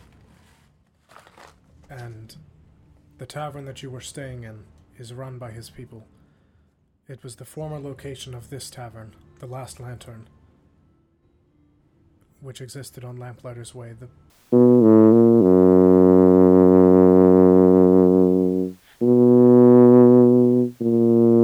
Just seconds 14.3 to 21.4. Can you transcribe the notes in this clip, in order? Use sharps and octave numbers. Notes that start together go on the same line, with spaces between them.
B2
A2
A#2
F#2
B2
A#2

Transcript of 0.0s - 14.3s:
And the tavern that you were staying in is run by his people. It was the former location of this tavern, the Last Lantern, which existed on Lamplighter's Way. The